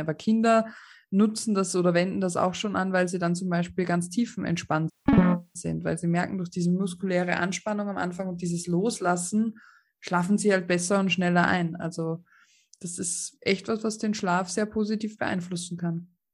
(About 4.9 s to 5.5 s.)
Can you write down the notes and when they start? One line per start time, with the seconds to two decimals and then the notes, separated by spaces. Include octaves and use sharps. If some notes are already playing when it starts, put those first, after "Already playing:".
5.08 C#4
5.13 A3
5.17 F3